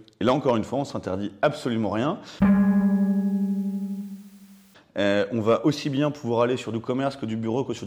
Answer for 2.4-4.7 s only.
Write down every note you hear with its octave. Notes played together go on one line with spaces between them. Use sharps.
G3 G#3